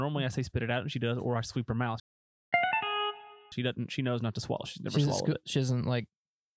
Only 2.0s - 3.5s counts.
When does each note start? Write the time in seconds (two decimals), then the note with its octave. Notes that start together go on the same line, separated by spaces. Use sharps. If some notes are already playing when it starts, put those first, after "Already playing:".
2.54 F5
2.63 F#5
2.73 A5
2.82 G#4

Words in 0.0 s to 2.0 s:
Normally, I say spit it out, and she does, or I sweep her mouth.